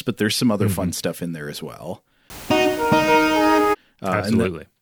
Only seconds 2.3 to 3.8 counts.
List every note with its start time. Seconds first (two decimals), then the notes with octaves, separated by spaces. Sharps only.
2.50 D#4 F#4
2.79 A#4
2.93 D#4
3.07 A#4
3.36 G#4